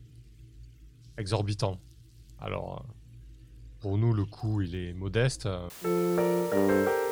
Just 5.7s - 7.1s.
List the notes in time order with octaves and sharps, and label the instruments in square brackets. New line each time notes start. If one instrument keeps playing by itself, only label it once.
[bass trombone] F3 [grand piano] A4
[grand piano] A#4 D5
[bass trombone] G2 [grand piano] A#4 D5
[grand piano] A4 C5
G4 A#4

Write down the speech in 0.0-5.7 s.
exorbitant. Alors, pour nous, le coût, il est modeste,